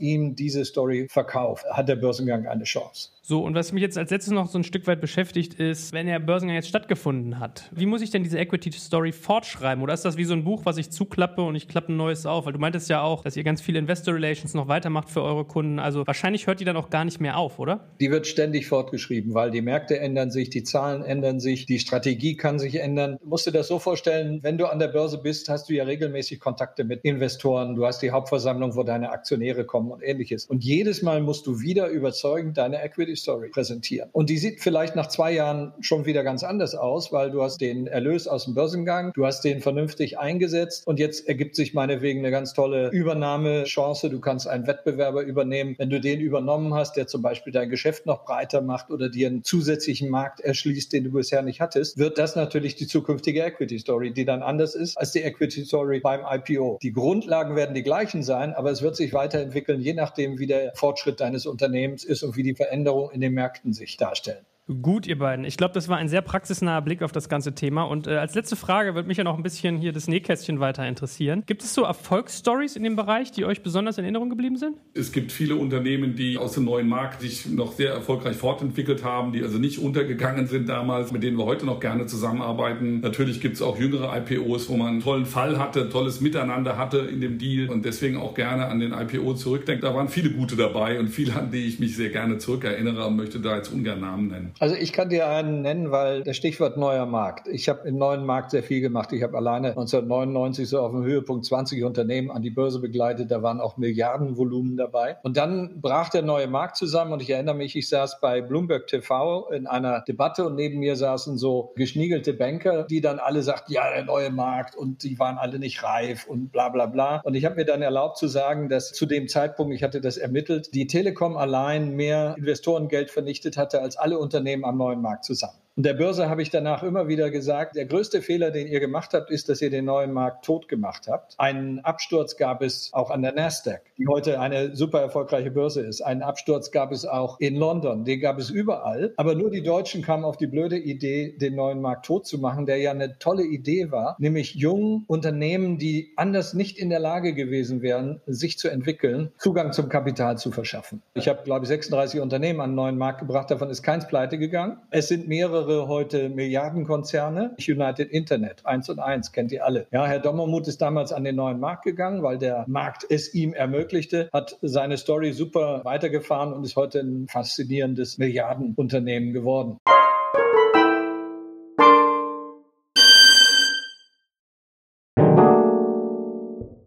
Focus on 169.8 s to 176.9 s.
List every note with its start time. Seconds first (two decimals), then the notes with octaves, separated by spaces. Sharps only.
169.87 C#5 D#5 F5 A#5 C6
170.34 A#4 C#5
170.53 A4 B5
170.74 E4 G5 B5 E6
171.79 D4 A#4 A5 C6 D6
172.96 G6
175.17 B2 D3 D#3 F#3 G#3
175.37 F#3 A3 A#3 D4 F#4 G#4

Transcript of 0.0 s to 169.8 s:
ihm diese Story verkauft, hat der Börsengang eine Chance. So, und was mich jetzt als letztes noch so ein Stück weit beschäftigt, ist, wenn der Börsengang jetzt stattgefunden hat, wie muss ich denn diese Equity Story fortschreiben? Oder ist das wie so ein Buch, was ich zuklappe und ich klappe ein neues auf? Weil du meintest ja auch, dass ihr ganz viel Investor Relations noch weitermacht für eure Kunden. Also wahrscheinlich hört die dann auch gar nicht mehr auf, oder? Die wird ständig fortgeschrieben, weil die Märkte ändern sich, die Zahlen ändern sich, die Strategie kann sich ändern. Du musst dir das so vorstellen, wenn du an der Börse bist, hast du ja regelmäßig Kontakte mit Investoren. Du hast die Hauptversammlung, wo deine Aktionäre kommen und ähnliches. Und jedes Mal musst du wieder überzeugend deine Equity Story präsentieren. Und die sieht vielleicht nach zwei Jahren schon wieder ganz anders aus, weil du hast den Erlös aus dem Börsengang, du hast den vernünftig eingesetzt und jetzt ergibt sich meinetwegen eine ganz tolle Übernahmechance. Du kannst einen Wettbewerber übernehmen. Wenn du den übernommen hast, der zum Beispiel dein Geschäft noch breiter macht oder dir einen zusätzlichen Markt erschließt, den du bisher nicht hattest, wird das natürlich die zukünftige Equity Story, die dann anders ist als die Equity Story beim IPO. Die Grundlagen werden die gleichen sein, aber es wird sich weiterentwickeln, je nachdem, wie der Fortschritt deines Unternehmens ist und wie die Veränderung in den Märkten sich darstellen. Gut, ihr beiden. Ich glaube, das war ein sehr praxisnaher Blick auf das ganze Thema. Und äh, als letzte Frage würde mich ja noch ein bisschen hier das Nähkästchen weiter interessieren. Gibt es so Erfolgsstories in dem Bereich, die euch besonders in Erinnerung geblieben sind? Es gibt viele Unternehmen, die aus dem neuen Markt sich noch sehr erfolgreich fortentwickelt haben, die also nicht untergegangen sind damals, mit denen wir heute noch gerne zusammenarbeiten. Natürlich gibt es auch jüngere IPOs, wo man einen tollen Fall hatte, tolles Miteinander hatte in dem Deal und deswegen auch gerne an den IPO zurückdenkt. Da waren viele gute dabei und viele, an die ich mich sehr gerne zurückerinnere und möchte da jetzt ungern Namen nennen. Also ich kann dir einen nennen, weil das Stichwort neuer Markt. Ich habe im neuen Markt sehr viel gemacht. Ich habe alleine 1999 so auf dem Höhepunkt 20 Unternehmen an die Börse begleitet. Da waren auch Milliardenvolumen dabei. Und dann brach der neue Markt zusammen und ich erinnere mich, ich saß bei Bloomberg TV in einer Debatte und neben mir saßen so geschniegelte Banker, die dann alle sagten, ja, der neue Markt und die waren alle nicht reif und bla bla bla. Und ich habe mir dann erlaubt zu sagen, dass zu dem Zeitpunkt, ich hatte das ermittelt, die Telekom allein mehr Investorengeld vernichtet hatte als alle Unternehmen am neuen Markt zusammen. Und der Börse habe ich danach immer wieder gesagt, der größte Fehler, den ihr gemacht habt, ist, dass ihr den neuen Markt tot gemacht habt. Einen Absturz gab es auch an der Nasdaq, die heute eine super erfolgreiche Börse ist. Einen Absturz gab es auch in London, den gab es überall. Aber nur die Deutschen kamen auf die blöde Idee, den neuen Markt tot zu machen, der ja eine tolle Idee war, nämlich jungen Unternehmen, die anders nicht in der Lage gewesen wären, sich zu entwickeln, Zugang zum Kapital zu verschaffen. Ich habe, glaube ich, 36 Unternehmen an den neuen Markt gebracht, davon ist keins pleite gegangen. Es sind mehrere mehrere heute Milliardenkonzerne. United Internet, eins und eins, kennt ihr alle. Ja, Herr Dommermuth ist damals an den neuen Markt gegangen, weil der Markt es ihm ermöglichte, hat seine Story super weitergefahren und ist heute ein faszinierendes Milliardenunternehmen geworden.